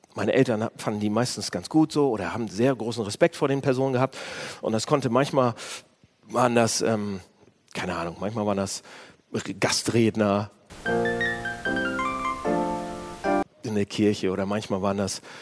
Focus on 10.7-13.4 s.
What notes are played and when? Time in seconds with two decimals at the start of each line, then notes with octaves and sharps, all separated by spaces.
10.85 A#2 F3 A#3 G6
11.05 A6
11.21 A#6
11.26 A6
11.45 G6
11.65 A2 G3 C4 G6
11.76 G6
11.85 F6
11.99 C6
12.05 D6
12.19 D6
12.25 C6
12.45 F3 A3 D4 F4 A4 A5
13.24 G3 D4 F4 G5